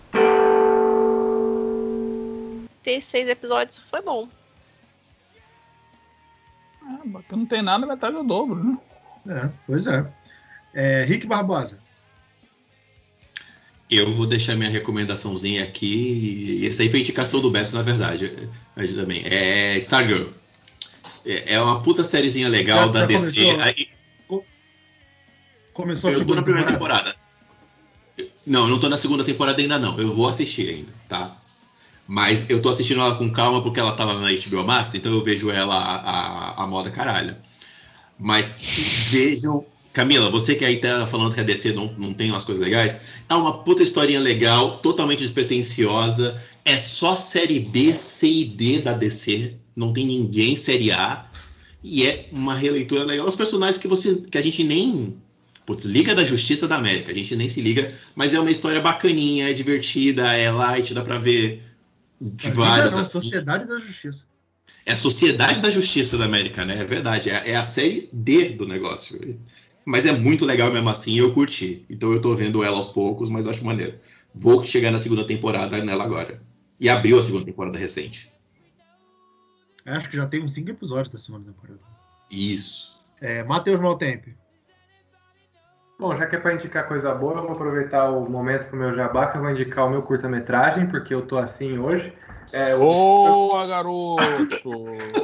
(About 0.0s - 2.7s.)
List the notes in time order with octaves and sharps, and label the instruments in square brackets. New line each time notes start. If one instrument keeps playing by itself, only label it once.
[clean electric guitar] A#3 G4 A4 B4 F#5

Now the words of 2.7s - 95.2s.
ter seis episódios foi bom. É, porque não tem nada, metade do dobro, né? É, pois é. é. Rick Barbosa. Eu vou deixar minha recomendaçãozinha aqui. E essa aí foi indicação do Beto, na verdade. também. É Stargirl. É, é uma puta sériezinha legal já, da já DC. Começou, aí, começou a eu tô na primeira temporada. temporada. Não, eu não tô na segunda temporada ainda não. Eu vou assistir ainda, tá? Mas eu tô assistindo ela com calma porque ela tava na HBO Max, então eu vejo ela a, a, a moda caralho. Mas vejam. Camila, você que aí tá falando que a DC não, não tem umas coisas legais, tá uma puta historinha legal, totalmente despretensiosa. É só série B, C e D da DC. Não tem ninguém série A. E é uma releitura legal. Os personagens que você. que a gente nem. Putz, Liga da Justiça da América, a gente nem se liga, mas é uma história bacaninha, é divertida, é light, dá pra ver de a vários. Não, assim. Sociedade da Justiça. É a Sociedade da Justiça da América, né? É verdade. É, é, a série D do negócio. Mas é muito legal mesmo assim, eu curti. Então eu tô vendo ela aos poucos, mas acho maneiro. Vou chegar na segunda temporada nela agora. E abriu a segunda temporada recente. Acho que já tem uns cinco episódios da segunda temporada. Isso. É, Matheus Maltempe. Bom, já que é para indicar coisa boa, eu vou aproveitar o momento pro meu jabá, que eu vou indicar o meu curta-metragem, porque eu tô assim hoje. É, Boa, garoto!